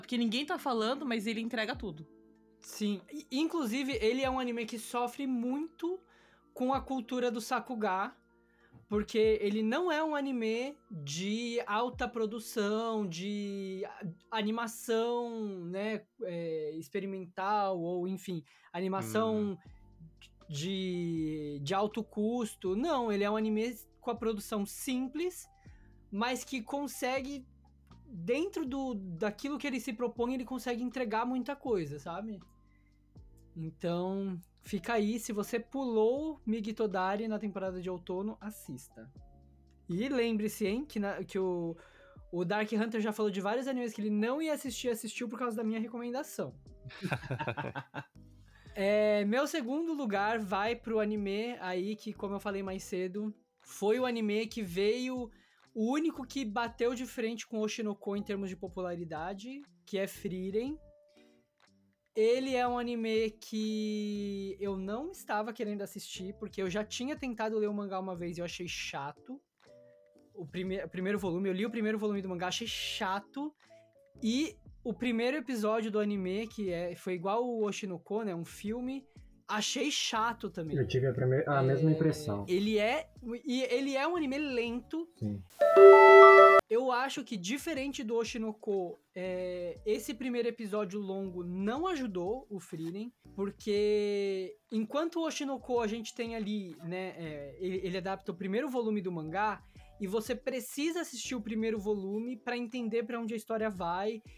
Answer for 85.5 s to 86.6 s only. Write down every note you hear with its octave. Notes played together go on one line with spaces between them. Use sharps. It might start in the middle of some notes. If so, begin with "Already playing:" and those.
D5 E5
G4
A5
G4
D6
D5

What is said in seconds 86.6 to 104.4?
Eu acho que, diferente do Oshinoko, é, esse primeiro episódio longo não ajudou o Frieren, porque enquanto o Oshinoko a gente tem ali, né? é, ele, ele adapta o primeiro volume do mangá. E você precisa assistir o primeiro volume pra entender pra onde a história vai